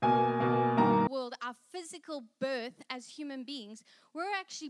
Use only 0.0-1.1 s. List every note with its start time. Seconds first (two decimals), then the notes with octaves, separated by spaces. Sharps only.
0.02 B2 A#3 G#5
0.40 B2 A#3
0.77 G2 D#3 A#3 A#5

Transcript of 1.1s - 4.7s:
world, our physical birth as human beings, we're actually